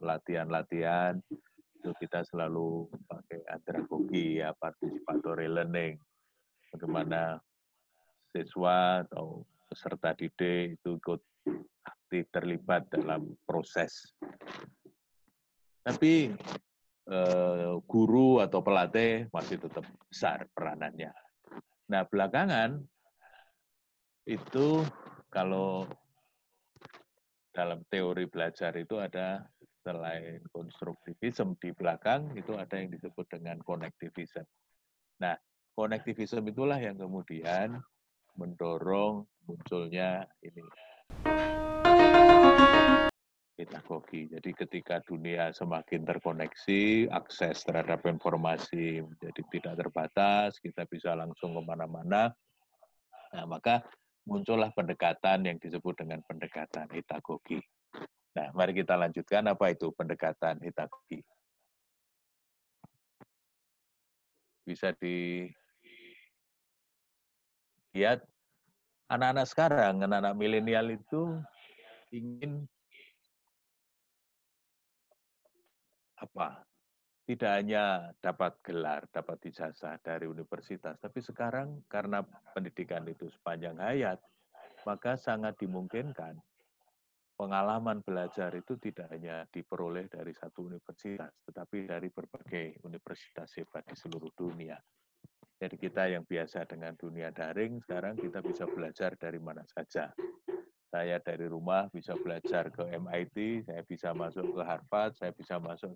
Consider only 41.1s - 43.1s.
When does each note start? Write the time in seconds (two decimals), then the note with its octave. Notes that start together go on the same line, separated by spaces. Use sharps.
41.26 D#4
41.85 F4
41.99 D#4
42.14 F4
42.29 F4
42.43 C#4
42.58 C#4
42.73 D#4
42.88 C#4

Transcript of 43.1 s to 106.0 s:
pedagogi. Jadi ketika dunia semakin terkoneksi, akses terhadap informasi menjadi tidak terbatas, kita bisa langsung ke mana-mana, nah maka muncullah pendekatan yang disebut dengan pendekatan pedagogi. Nah, mari kita lanjutkan apa itu pendekatan pedagogi. bisa dilihat anak-anak sekarang, anak-anak milenial itu ingin apa? Tidak hanya dapat gelar, dapat ijazah dari universitas, tapi sekarang karena pendidikan itu sepanjang hayat, maka sangat dimungkinkan pengalaman belajar itu tidak hanya diperoleh dari satu universitas, tetapi dari berbagai universitas hebat di seluruh dunia. Jadi kita yang biasa dengan dunia daring, sekarang kita bisa belajar dari mana saja. Saya dari rumah bisa belajar ke MIT, saya bisa masuk ke Harvard, saya bisa masuk